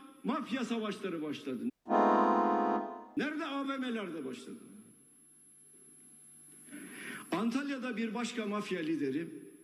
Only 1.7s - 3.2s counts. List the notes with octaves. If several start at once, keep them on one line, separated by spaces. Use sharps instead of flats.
G#3 A3 B3 C4 D#4 F4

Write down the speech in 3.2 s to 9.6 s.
Nerede? AVM'lerde başladı. Antalya'da bir başka mafya lideri